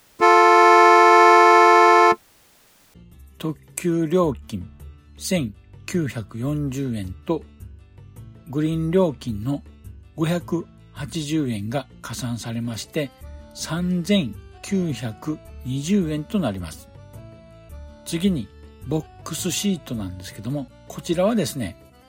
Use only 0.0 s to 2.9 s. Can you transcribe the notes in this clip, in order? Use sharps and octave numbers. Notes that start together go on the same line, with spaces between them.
F4 A4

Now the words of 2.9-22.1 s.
特急料金 1940円と グリーン料金の 580円が加算されまして 3920円となります。次にボックスシートなんですけども、こちらはですね、